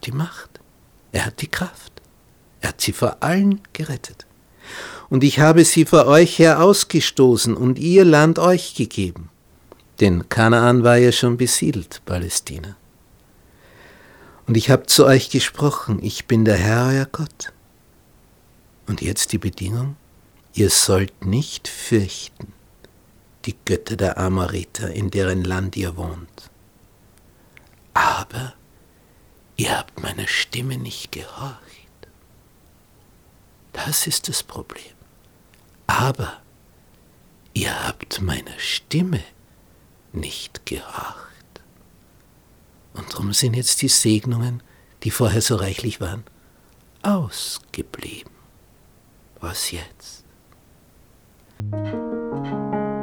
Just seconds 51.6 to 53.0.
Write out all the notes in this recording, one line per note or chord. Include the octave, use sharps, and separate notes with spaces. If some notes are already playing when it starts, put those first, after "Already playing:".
Already playing: G#2
D#4
A#3
A#3
C#3
G#3
G#3